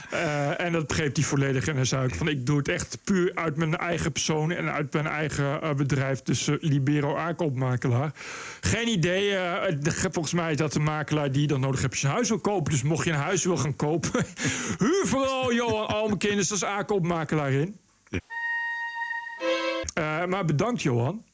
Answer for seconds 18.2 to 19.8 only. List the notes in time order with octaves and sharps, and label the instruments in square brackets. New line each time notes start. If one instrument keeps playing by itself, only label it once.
[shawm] A#5
[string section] E4 C5 C#5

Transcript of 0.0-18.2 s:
En dat begreep hij volledig. En dan zei ik van, ik doe het echt puur uit mijn eigen persoon... en uit mijn eigen bedrijf, dus Libero aankoopmakelaar. Geen idee, de- volgens mij is dat de makelaar die je dan nodig hebt... je huis wil kopen. Dus mocht je een huis wil gaan kopen... huur vooral Johan Almekinders als aankoopmakelaar in.